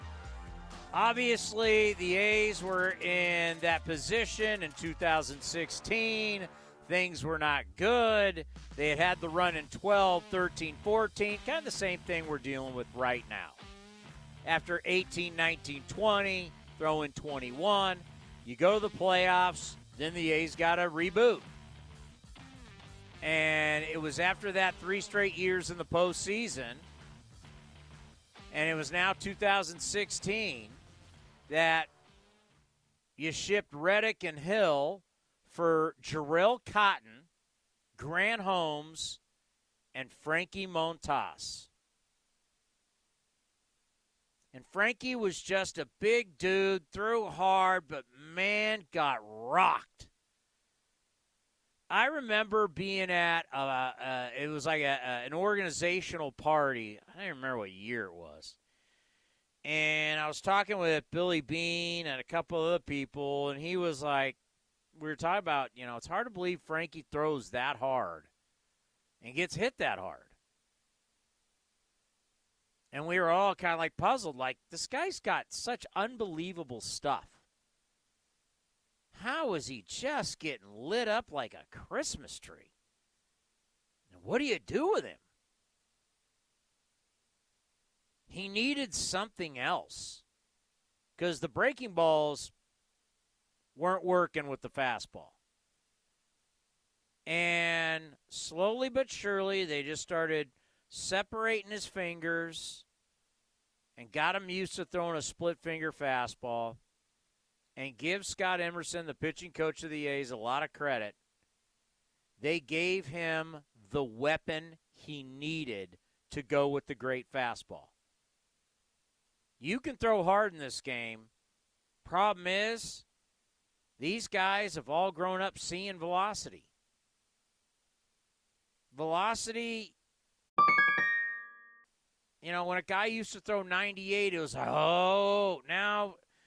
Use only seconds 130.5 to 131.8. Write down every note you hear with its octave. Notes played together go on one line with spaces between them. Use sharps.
D6
C#7
G#6
D7
A#6